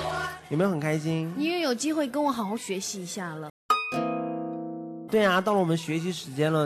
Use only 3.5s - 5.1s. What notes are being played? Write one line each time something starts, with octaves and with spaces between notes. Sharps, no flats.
D#6
E3 A#3 C4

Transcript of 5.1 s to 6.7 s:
对啊，到了我们学习时间了。